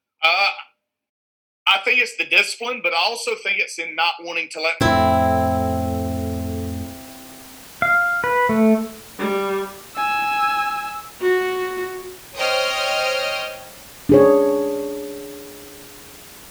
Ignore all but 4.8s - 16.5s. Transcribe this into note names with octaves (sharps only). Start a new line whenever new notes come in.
F2 A2 C4 E4
F5
B4
A3
G3
G#5 E6
F#4
C5 C#5 D#5 G5 D#6 F6
D4 G#4 C#5